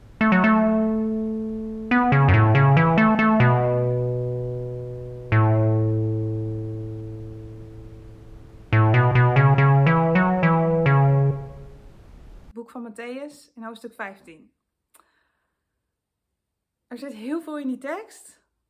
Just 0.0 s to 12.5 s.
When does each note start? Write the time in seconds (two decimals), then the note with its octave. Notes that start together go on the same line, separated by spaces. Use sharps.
0.21 A3
0.32 F#3
0.44 A3
1.91 B3
2.12 C#3
2.28 F#2
2.34 A2
2.55 C#3
2.77 E3
2.98 A3
3.19 A3
3.40 B2
5.32 A2
8.73 A2
8.94 B2
9.15 B2
9.36 C#3
9.58 C#3
9.86 E3
10.15 F#3
10.43 E3
10.86 C#3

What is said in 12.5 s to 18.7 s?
boek van Matthäus, in hoofdstuk 15. Er zit heel veel in die tekst,